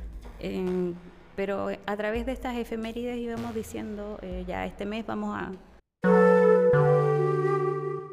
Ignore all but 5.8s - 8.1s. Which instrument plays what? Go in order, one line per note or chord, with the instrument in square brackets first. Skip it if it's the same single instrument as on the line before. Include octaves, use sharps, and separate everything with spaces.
[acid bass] F#3 [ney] A4 [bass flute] B4
[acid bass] D3 [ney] G4
[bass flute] F#4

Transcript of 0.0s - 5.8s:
Eh, pero a través de estas efemérides íbamos diciendo, eh, ya este mes vamos a,